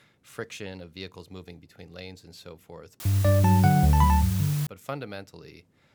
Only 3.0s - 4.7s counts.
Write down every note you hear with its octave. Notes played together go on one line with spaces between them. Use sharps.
G2
G2 D5
F#3 A5
D3 F#5
D2
A5
F#3 B5
A5
G2
D3